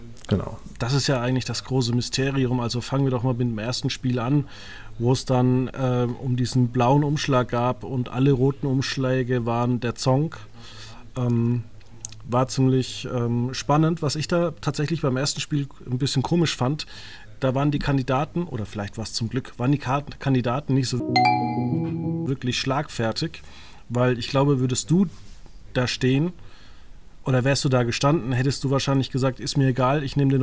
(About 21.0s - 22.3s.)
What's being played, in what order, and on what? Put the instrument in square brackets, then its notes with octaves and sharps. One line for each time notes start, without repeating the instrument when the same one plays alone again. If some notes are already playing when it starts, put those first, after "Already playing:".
Already playing: [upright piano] F#3 D#4
B2
[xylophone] F#5
[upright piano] D#4 [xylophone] G#5
[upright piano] A#3
B2
E3
E3
E3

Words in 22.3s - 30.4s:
wirklich schlagfertig, weil ich glaube, würdest du da stehen oder wärst du da gestanden, hättest du wahrscheinlich gesagt, ist mir egal, ich nehme den